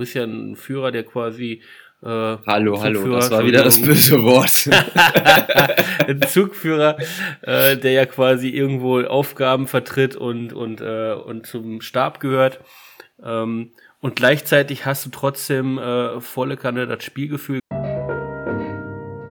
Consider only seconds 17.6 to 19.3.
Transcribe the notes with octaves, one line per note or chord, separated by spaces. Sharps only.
C#2 C#3 G3 A#3 E5
D#5
B4
A#4
G#1 G2 D#3 A#3 A#4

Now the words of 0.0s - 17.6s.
bist ja ein Führer, der quasi äh, hallo, hallo, das war wieder das böse Wort. ein Zugführer, äh, der ja quasi irgendwo Aufgaben vertritt und, und, äh, und zum Stab gehört. Ähm, und gleichzeitig hast du trotzdem äh, volle Kanne das Spielgefühl